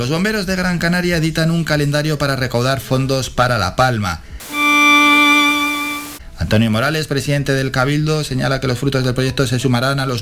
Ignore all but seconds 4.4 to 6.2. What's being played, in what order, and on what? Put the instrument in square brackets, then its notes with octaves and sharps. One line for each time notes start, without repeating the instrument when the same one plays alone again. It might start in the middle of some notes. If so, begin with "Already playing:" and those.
[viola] D4 D6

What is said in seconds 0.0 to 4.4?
Los bomberos de Gran Canaria editan un calendario para recaudar fondos para La Palma.